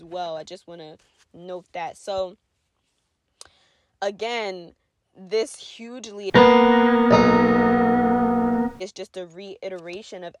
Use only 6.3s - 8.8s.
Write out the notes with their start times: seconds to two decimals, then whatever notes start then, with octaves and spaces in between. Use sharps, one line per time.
6.35 A#3 B3 B4
7.11 B1 D#4